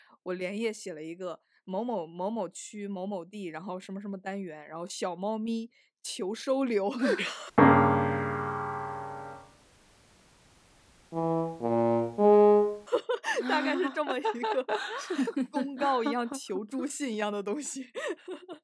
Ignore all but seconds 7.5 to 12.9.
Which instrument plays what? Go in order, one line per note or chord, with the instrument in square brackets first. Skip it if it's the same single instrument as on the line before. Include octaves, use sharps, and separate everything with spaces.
[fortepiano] G2 C#3 A#3
[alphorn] E3
A#2
G#3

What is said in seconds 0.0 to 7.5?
我连夜写了一个某某某某区某某地，然后什么什么单元，然后小猫咪求收留，